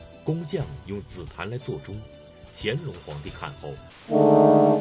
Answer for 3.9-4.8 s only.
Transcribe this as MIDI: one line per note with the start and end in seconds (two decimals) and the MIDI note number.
4.11 4.75 50
4.11 4.75 51
4.11 4.75 56
4.11 4.75 57